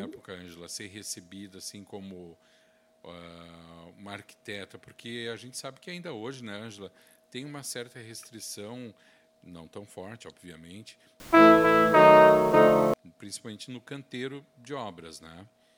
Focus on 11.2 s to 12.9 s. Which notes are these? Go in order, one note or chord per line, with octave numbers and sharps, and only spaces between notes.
A2 E3 A3 E4
E4
D#3 F#3 A3 D#4
D3 F3 A3 D#4